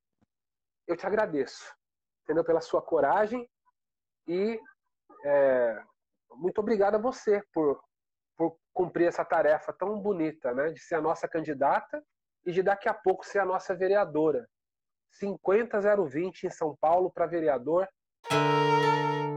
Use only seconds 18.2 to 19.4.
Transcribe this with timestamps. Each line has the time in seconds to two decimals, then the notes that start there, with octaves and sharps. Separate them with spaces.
18.30 D3 A#4 E5 G#5
18.83 A4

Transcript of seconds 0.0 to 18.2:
Eu te agradeço, entendeu? Pela sua coragem e é, muito obrigado a você por, por cumprir essa tarefa tão bonita, né? De ser a nossa candidata e de daqui a pouco ser a nossa vereadora. 50020 em São Paulo para vereador